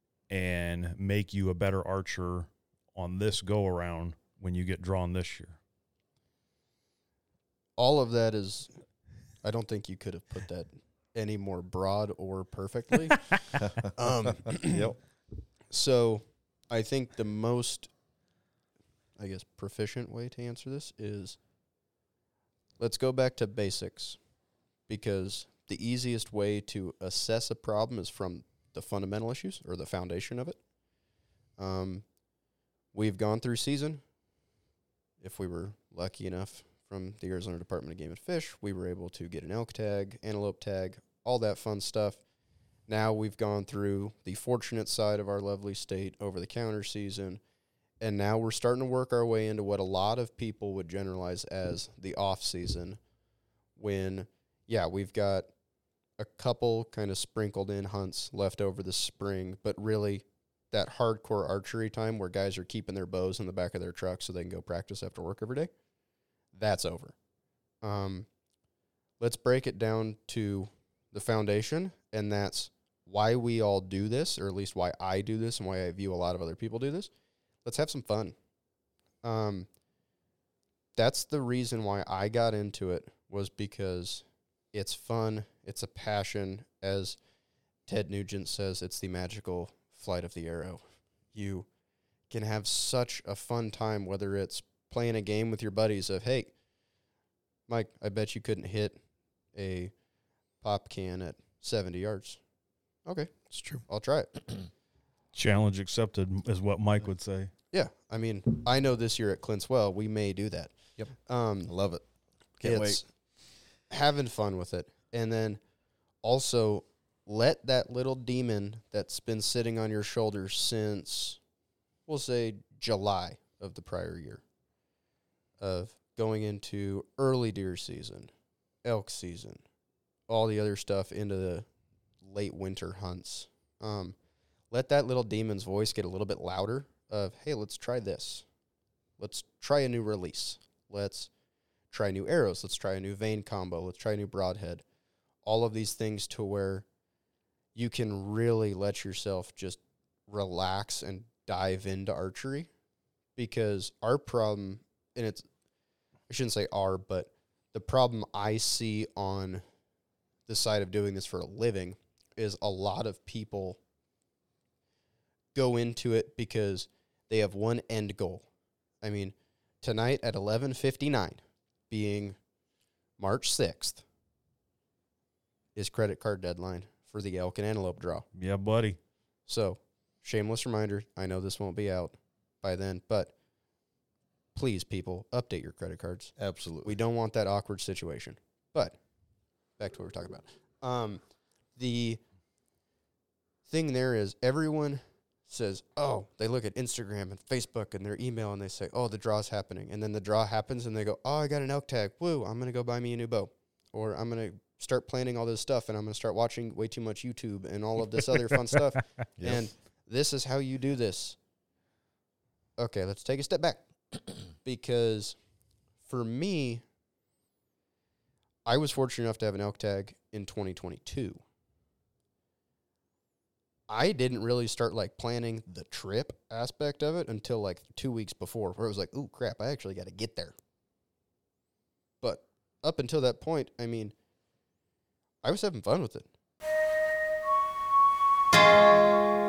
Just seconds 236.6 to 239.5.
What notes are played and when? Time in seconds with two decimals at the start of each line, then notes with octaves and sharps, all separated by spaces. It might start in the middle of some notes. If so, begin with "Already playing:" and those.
236.62 D#5
237.44 C#6
238.53 G#3 F4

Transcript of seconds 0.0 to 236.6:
and make you a better archer on this go around when you get drawn this year All of that is, I don't think you could have put that any more broad or perfectly. um, Yep. So I think the most, I guess, proficient way to answer this is let's go back to basics because the easiest way to assess a problem is from the fundamental issues or the foundation of it. Um, we've gone through season. If we were lucky enough from the Arizona Department of Game and Fish, we were able to get an elk tag, antelope tag, all that fun stuff. Now we've gone through the fortunate side of our lovely state over the counter season, and now we're starting to work our way into what a lot of people would generalize as the off season. When, yeah, we've got a couple kind of sprinkled in hunts left over the spring, but really that hardcore archery time where guys are keeping their bows in the back of their truck so they can go practice after work every day, that's over. Um, let's break it down to the foundation, and that's why we all do this, or at least why I do this, and why I view a lot of other people do this. Let's have some fun. Um, that's the reason why I got into it was because it's fun, it's a passion. As Ted Nugent says, it's the magical flight of the arrow. You can have such a fun time, whether it's playing a game with your buddies of, hey, Mike, I bet you couldn't hit a pop can at 70 yards. Okay, It's true. I'll try it. challenge accepted is what mike would say Yeah, I mean, I know this year at Clint's Well, we may do that. Yep. Um, I love it. Can't wait. Having fun with it, and then also let that little demon that's been sitting on your shoulder since, we'll say July of the prior year, of going into early deer season, elk season, all the other stuff into the late winter hunts. Um, let that little demon's voice get a little bit louder. Of hey, let's try this. Let's try a new release. Let's try new arrows. Let's try a new vane combo. Let's try a new broadhead. All of these things to where you can really let yourself just relax and dive into archery because our problem, and it's, I shouldn't say our, but the problem I see on the side of doing this for a living is a lot of people go into it because they have one end goal. I mean, tonight at 11:59 being March 6th is credit card deadline for the elk and antelope draw. yeah buddy So, shameless reminder, I know this won't be out by then, but please people, update your credit cards. Absolutely. We don't want that awkward situation. But back to what we're talking about. Um, the thing there is everyone says, oh, they look at Instagram and Facebook and their email and they say, oh, the draw's happening. And then the draw happens and they go, oh, I got an elk tag. Woo, I'm going to go buy me a new bow. Or I'm going to start planning all this stuff and I'm going to start watching way too much YouTube and all of this other fun stuff. Yep. And this is how you do this. Okay, let's take a step back. because for me, I was fortunate enough to have an elk tag in 2022. I didn't really start like planning the trip aspect of it until like two weeks before, where it was like, "Ooh, crap! I actually got to get there." But up until that point, I mean, I was having fun with it.